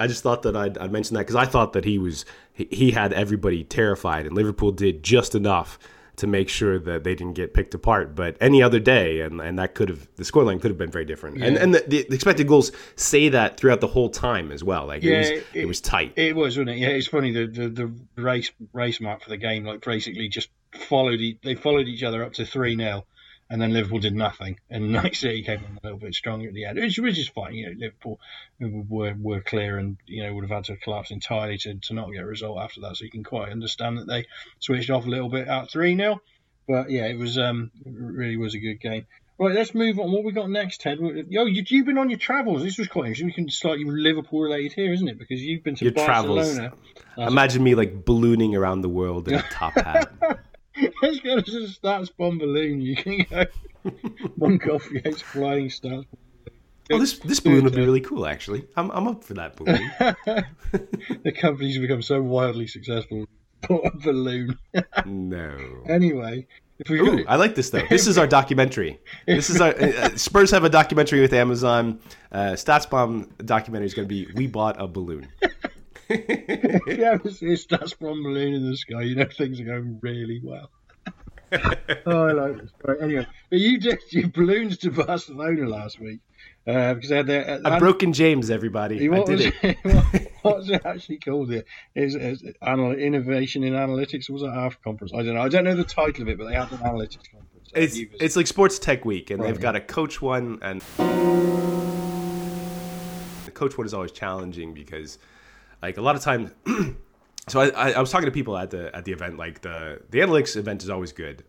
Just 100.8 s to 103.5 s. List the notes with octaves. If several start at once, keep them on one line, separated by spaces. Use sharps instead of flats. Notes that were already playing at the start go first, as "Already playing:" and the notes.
F3 F#3 B3 D#4 F4 F#4